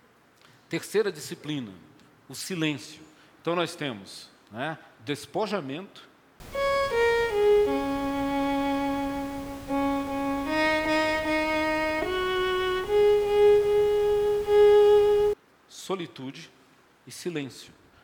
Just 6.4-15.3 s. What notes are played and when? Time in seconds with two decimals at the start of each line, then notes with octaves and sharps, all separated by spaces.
6.54 C#5
6.94 A#4
7.33 G#4
7.71 C#4
9.69 C#4
10.10 C#4
10.49 D#4
10.87 D#4
11.27 D#4
12.06 F#4
12.86 G#4
13.25 G#4
13.64 G#4
14.44 G#4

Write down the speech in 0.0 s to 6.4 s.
Terceira disciplina, o silêncio. Então nós temos né, despojamento,